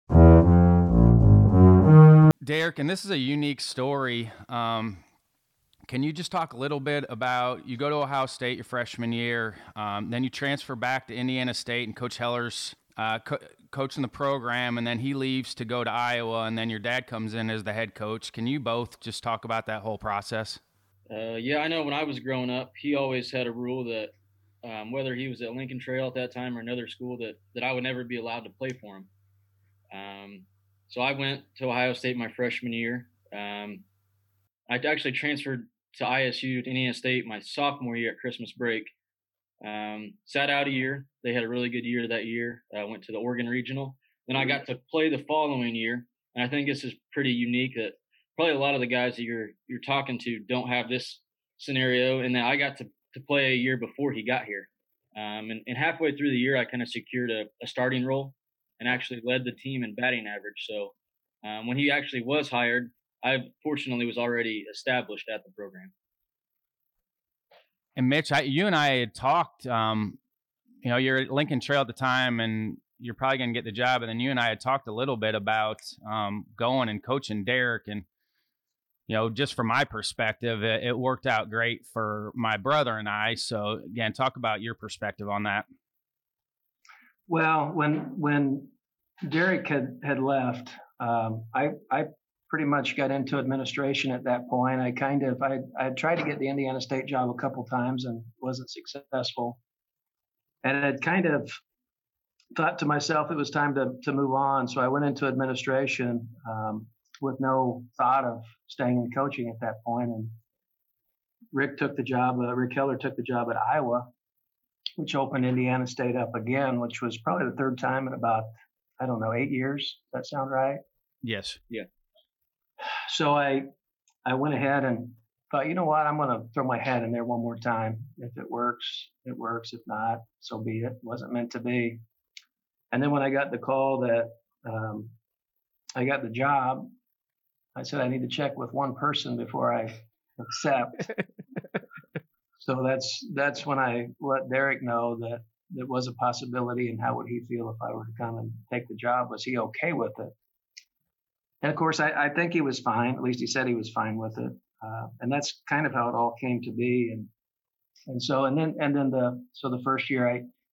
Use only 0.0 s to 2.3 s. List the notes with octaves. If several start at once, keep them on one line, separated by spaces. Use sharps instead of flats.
E2
F2
A#1
G#1
F#2
D#3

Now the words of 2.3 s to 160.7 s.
Derek, and this is a unique story. Um, can you just talk a little bit about you go to Ohio State your freshman year, um, then you transfer back to Indiana State, and Coach Heller's uh, co- coaching the program, and then he leaves to go to Iowa, and then your dad comes in as the head coach. Can you both just talk about that whole process? Uh, yeah, I know when I was growing up, he always had a rule that um, whether he was at Lincoln Trail at that time or another school, that that I would never be allowed to play for him. Um, so I went to Ohio State my freshman year. Um, I actually transferred to ISU to Indiana State my sophomore year at Christmas break. Um, sat out a year. They had a really good year that year. I uh, went to the Oregon Regional. Then I got to play the following year, and I think this is pretty unique. That probably a lot of the guys that you're you're talking to don't have this scenario, and then I got to to play a year before he got here. Um, and, and, halfway through the year, I kind of secured a, a starting role and actually led the team in batting average. So um, when he actually was hired, I fortunately was already established at the program. And Mitch, I, you and I had talked. Um, you know, you're at Lincoln Trail at the time, and you're probably going to get the job. And then you and I had talked a little bit about um, going and coaching Derek, and you know, just from my perspective, it, it worked out great for my brother and I. So again, talk about your perspective on that. Well, when when Derek had had left, um, I I pretty much got into administration at that point. I kind of I I tried to get the Indiana State job a couple times and wasn't successful, and I kind of thought to myself it was time to to move on. So I went into administration um, with no thought of staying in coaching at that point. And Rick took the job. Uh, Rick Heller took the job at Iowa, which opened Indiana State up again, which was probably the third time in about, I don't know, eight years. Does that sound right? Yes. Yeah. So I, I went ahead and thought, you know what, I'm going to throw my hat in there one more time. If it works, it works. If not, so be it. it wasn't meant to be. And then when I got the call that um, I got the job, I said I need to check with one person before I accept. So that's that's when I let Derek know that it was a possibility, and how would he feel if I were to come and take the job? Was he okay with it? And of course, I, I think he was fine. At least he said he was fine with it. Uh, and that's kind of how it all came to be. And and so and then and then the so the first year I